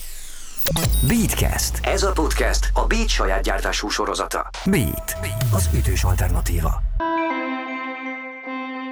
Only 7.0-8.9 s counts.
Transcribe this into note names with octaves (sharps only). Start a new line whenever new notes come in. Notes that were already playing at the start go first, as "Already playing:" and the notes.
Already playing: E4 G6
D7
C4 C7
C4 D7
D7
C7
C4